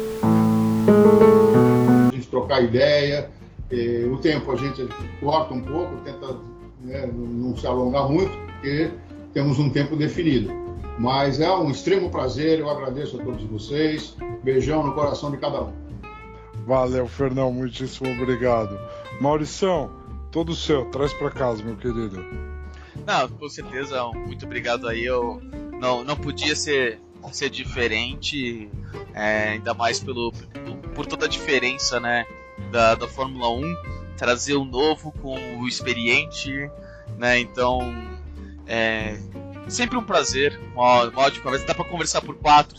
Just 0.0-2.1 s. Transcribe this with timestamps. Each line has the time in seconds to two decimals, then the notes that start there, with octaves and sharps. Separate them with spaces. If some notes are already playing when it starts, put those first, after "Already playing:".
Already playing: A3
0.23 A2 E3
0.88 G#3
1.05 A3
1.21 A3
1.54 B2
1.88 B3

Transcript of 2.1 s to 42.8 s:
gente trocar ideia. É, o tempo a gente corta um pouco, tenta né, não se alongar muito, porque temos um tempo definido. Mas é um extremo prazer, eu agradeço a todos vocês. Beijão no coração de cada um. Valeu, Fernão, muitíssimo obrigado. Maurição, todo seu, traz para casa, meu querido. Não, com certeza, muito obrigado aí. Eu não, não podia ser, ser diferente, é, ainda mais pelo, por toda a diferença né, da, da Fórmula 1, trazer o novo com o experiente, né? Então, é, sempre um prazer, uma, uma ótima conversa. Dá para conversar por 4,